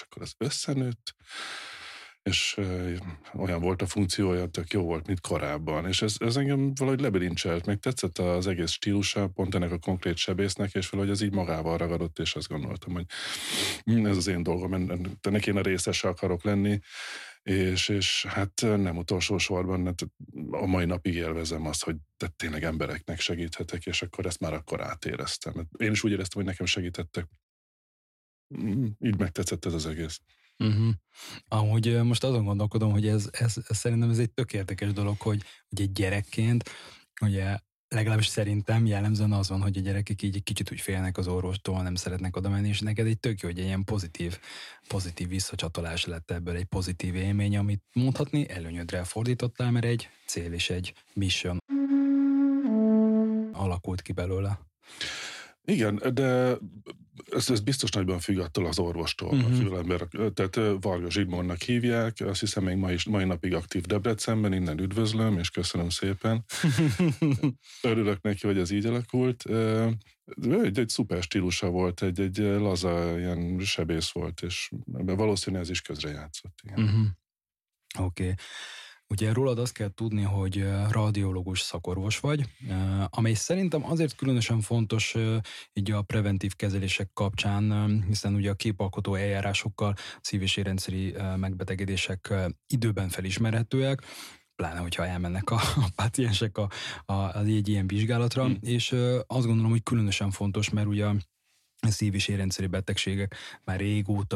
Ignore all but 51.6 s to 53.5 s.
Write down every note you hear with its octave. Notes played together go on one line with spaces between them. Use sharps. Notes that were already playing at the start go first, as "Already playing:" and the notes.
C#4
C#4
C4
A3